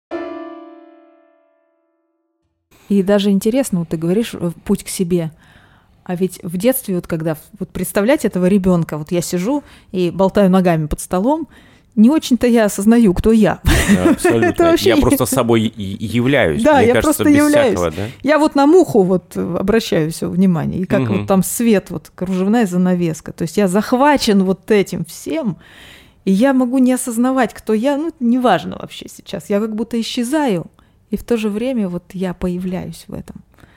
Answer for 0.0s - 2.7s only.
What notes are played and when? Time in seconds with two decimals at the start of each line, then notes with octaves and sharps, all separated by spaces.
0.11 D4 E4 F4 D5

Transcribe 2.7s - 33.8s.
И даже интересно, вот ты говоришь э, путь к себе. А ведь в детстве, вот когда вот представлять этого ребенка, вот я сижу и болтаю ногами под столом, не очень-то я осознаю, кто я. Абсолютно. вообще... Я просто собой являюсь. Да, Мне я кажется, просто являюсь. Всякого, да? Я вот на муху вот обращаю все внимание. И как угу. вот там свет, вот кружевная занавеска. То есть я захвачен вот этим всем. И я могу не осознавать, кто я. Ну, неважно вообще сейчас. Я как будто исчезаю. И в то же время вот я появляюсь в этом.